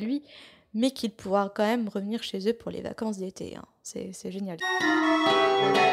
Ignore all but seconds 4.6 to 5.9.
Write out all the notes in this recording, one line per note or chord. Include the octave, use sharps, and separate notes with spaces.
F#4 A5 A#6
D#4 F4 B5
E5 C#6
G4 G#4 B4
C#3 G3 A4
A4 D5 E5 F#5 G#5 A#5